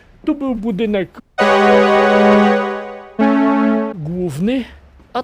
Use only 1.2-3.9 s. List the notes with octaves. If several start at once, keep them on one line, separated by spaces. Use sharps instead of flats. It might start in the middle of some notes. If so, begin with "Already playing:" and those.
G#3 G4 B4 C#5 D#5 F#5
A3 C#4